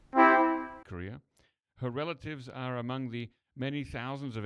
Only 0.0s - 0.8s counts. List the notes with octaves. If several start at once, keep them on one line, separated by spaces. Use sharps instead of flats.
C4 E4 G4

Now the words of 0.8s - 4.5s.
Korea. Her relatives are among the many thousands of